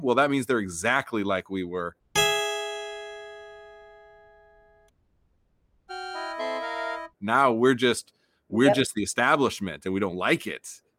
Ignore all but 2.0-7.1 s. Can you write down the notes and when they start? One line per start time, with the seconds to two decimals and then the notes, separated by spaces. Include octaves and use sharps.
2.16 G#4 E5
5.89 F#4 G5 F6
6.15 E4 D#5
6.39 C4 A4 E5 C6
6.62 A#4 F5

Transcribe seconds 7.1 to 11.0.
Now we're just we're yep. just the establishment and we don't like it.